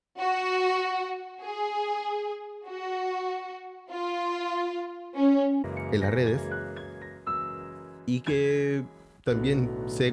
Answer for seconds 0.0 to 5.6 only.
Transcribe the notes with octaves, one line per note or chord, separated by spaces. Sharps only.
F#4
G#4
F#4
F4
C#4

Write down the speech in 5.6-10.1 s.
en las redes y que también sé